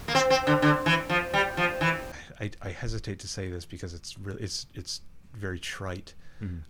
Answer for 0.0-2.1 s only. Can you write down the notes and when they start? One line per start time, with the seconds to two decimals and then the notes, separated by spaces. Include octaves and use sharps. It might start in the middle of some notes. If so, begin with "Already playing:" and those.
0.08 A#3
0.15 C4
0.30 C4
0.47 D3
0.62 D3
0.86 E3
1.10 F3
1.33 G3
1.57 F3
1.81 E3